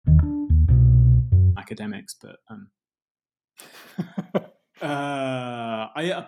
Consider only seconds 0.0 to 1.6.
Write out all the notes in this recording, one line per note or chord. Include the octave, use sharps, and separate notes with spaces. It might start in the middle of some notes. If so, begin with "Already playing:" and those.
E1 D#2 D#3
D4
D#2
C2 B2
F#2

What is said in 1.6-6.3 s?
academics, but um, uh, I